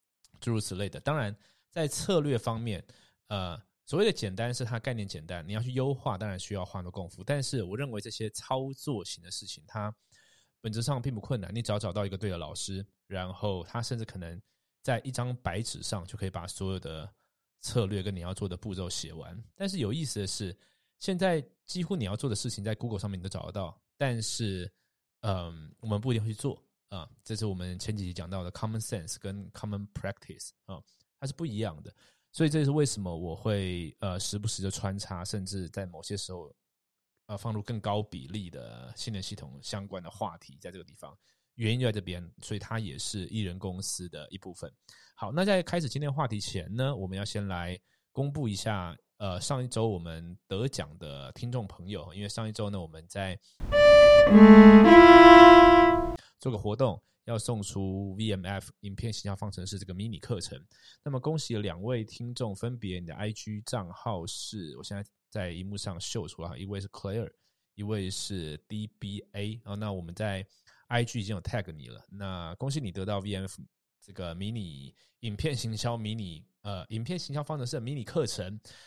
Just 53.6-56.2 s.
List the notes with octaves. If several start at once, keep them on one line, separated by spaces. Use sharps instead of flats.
D5
G#3 A3
E4 F4